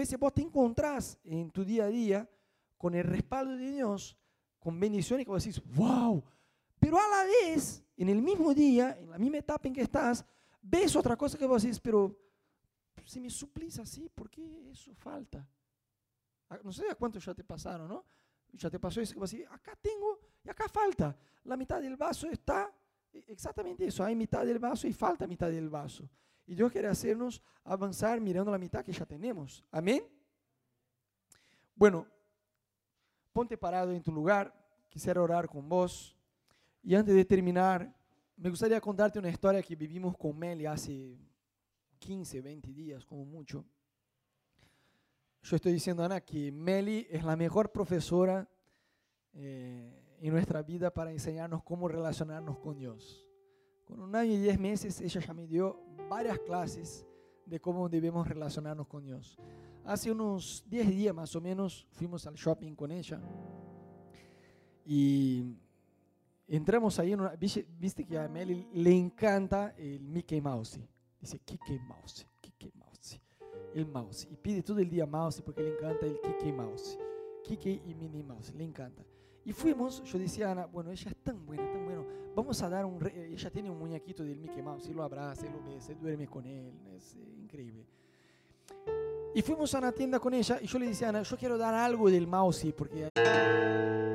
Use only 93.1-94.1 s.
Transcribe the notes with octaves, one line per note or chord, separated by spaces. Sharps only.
A#2
A3
A2